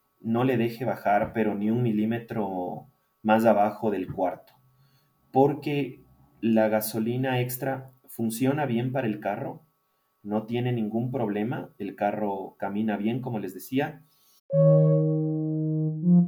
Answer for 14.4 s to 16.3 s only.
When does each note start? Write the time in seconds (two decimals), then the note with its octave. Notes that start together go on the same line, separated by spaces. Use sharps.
14.52 D#3 C#5
16.02 F3